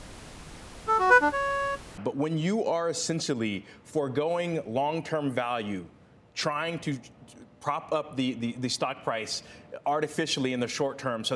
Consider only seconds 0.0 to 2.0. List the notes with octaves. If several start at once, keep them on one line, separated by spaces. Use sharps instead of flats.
A4
F#4
B4
D4
C#5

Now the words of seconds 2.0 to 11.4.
but when you are essentially foregoing long-term value, trying to prop up the, the, the stock price artificially in the short term so